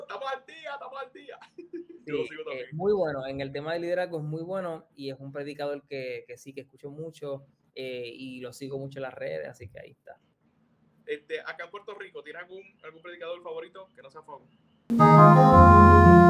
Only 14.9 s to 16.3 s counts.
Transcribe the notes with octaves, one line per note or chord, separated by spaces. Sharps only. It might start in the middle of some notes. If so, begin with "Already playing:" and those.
Already playing: A#3
D#3 D#4 G#4
G#3 F4
G#3 C4
F2 F4
G#3
G#3
F3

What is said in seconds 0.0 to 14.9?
Estamos al día, estamos al día. Yo lo sigo también. muy bueno, en el tema de liderazgo es muy bueno y es un predicador que, que sí, que escucho mucho eh, y lo sigo mucho en las redes, así que ahí está. Este, acá en Puerto Rico, ¿tienes algún, algún predicador favorito que no sea fuego?